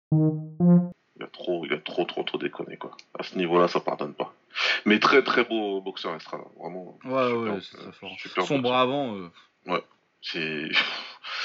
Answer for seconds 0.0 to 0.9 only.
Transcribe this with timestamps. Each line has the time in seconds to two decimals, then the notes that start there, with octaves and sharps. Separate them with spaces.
0.12 D#3
0.60 F3